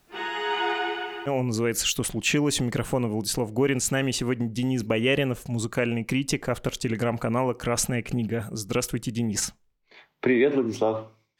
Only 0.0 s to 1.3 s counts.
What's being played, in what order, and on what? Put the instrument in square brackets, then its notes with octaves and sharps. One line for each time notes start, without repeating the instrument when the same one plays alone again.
[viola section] F4 G#4 F#5 A#5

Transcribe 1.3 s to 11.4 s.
Он называется «Что случилось?». У микрофона Владислав Горин. С нами сегодня Денис Бояринов, музыкальный критик, автор телеграм-канала «Красная книга». Здравствуйте, Денис. Привет, Владислав.